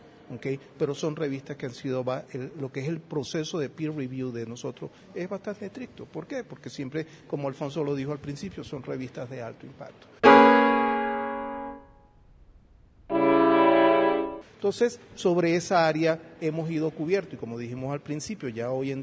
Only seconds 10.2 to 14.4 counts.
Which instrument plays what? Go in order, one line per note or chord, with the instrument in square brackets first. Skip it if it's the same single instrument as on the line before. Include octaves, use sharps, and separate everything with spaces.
[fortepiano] A#3 C#4 G#4 B4
[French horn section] C#3 G3 E4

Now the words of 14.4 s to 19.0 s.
Entonces, sobre esa área hemos ido cubierto y como dijimos al principio, ya hoy en